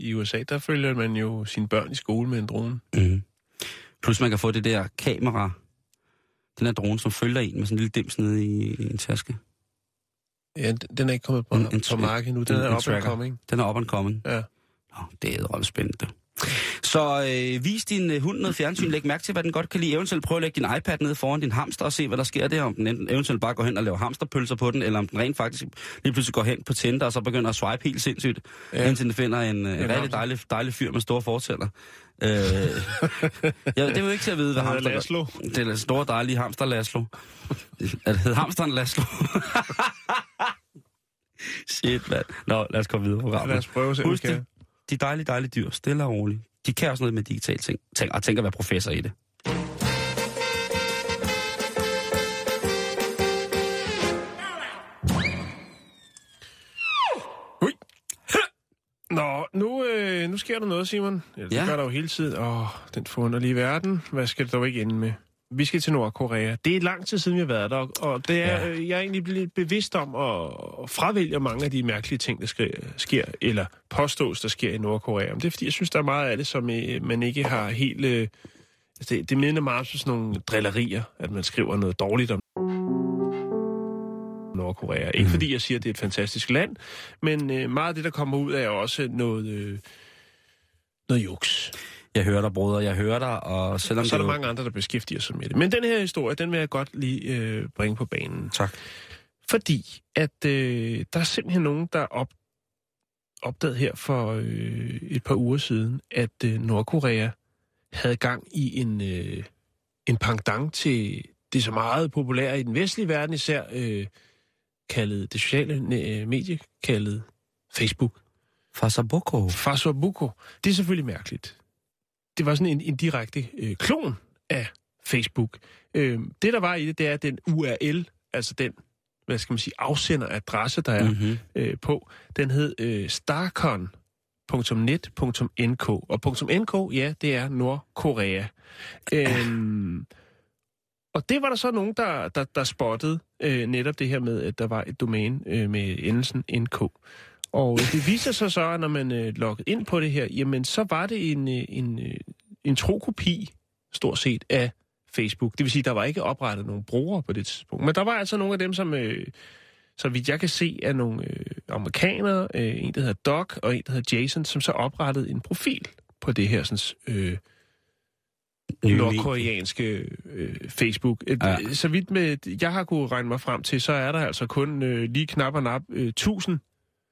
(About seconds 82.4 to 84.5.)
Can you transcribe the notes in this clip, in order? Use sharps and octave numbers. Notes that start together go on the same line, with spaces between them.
F#3
C3
G4
A3